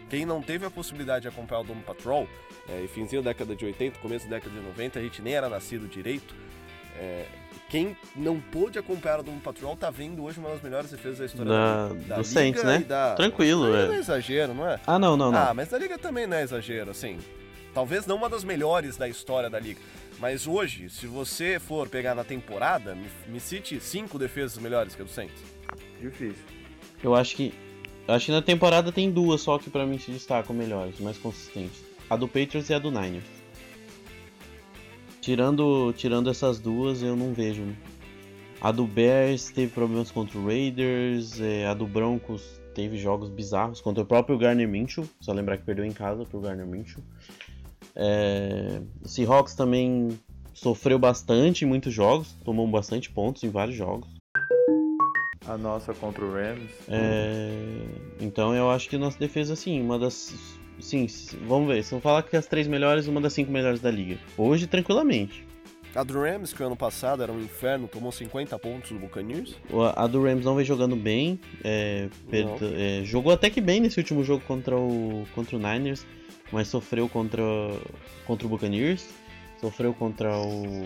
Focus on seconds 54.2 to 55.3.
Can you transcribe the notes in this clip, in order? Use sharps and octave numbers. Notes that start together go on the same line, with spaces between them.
G6
B4
D#4
C#6
A#6